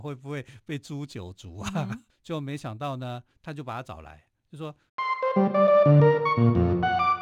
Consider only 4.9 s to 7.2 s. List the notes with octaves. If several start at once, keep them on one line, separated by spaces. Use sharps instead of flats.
C6
C5
G3
D5
D5
D3
A#4
C#6
A#2
F2
F#5
D6